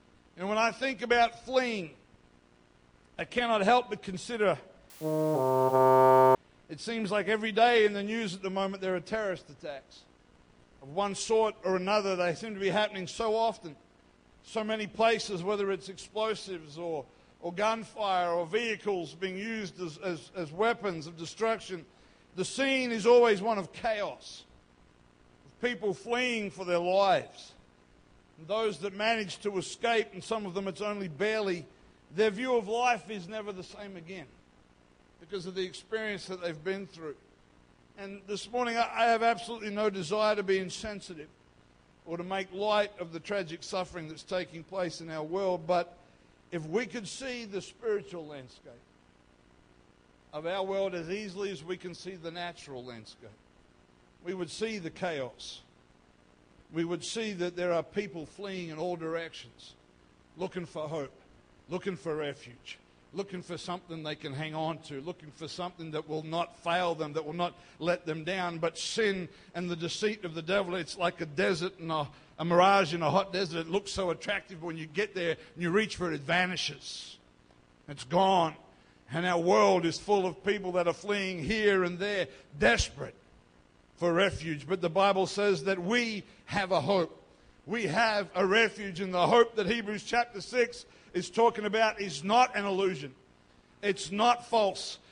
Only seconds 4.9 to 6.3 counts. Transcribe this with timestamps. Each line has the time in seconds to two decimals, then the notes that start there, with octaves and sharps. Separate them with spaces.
5.02 D#3
5.36 C3
5.71 C3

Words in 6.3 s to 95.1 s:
it seems like every day in the news at the moment there are terrorist attacks of one sort or another. They seem to be happening so often, so many places, whether it's explosives or, or gunfire or vehicles being used as, as, as weapons of destruction. The scene is always one of chaos, of people fleeing for their lives. And those that manage to escape, and some of them it's only barely, their view of life is never the same again because of the experience that they've been through. And this morning, I have absolutely no desire to be insensitive or to make light of the tragic suffering that's taking place in our world. But if we could see the spiritual landscape of our world as easily as we can see the natural landscape, we would see the chaos. We would see that there are people fleeing in all directions, looking for hope, looking for refuge looking for something they can hang on to, looking for something that will not fail them, that will not let them down. But sin and the deceit of the devil, it's like a desert and a, a mirage in a hot desert. It looks so attractive, when you get there and you reach for it, it vanishes. It's gone. And our world is full of people that are fleeing here and there, desperate for refuge. But the Bible says that we have a hope. We have a refuge, and the hope that Hebrews chapter 6 is talking about is not an illusion. It's not false.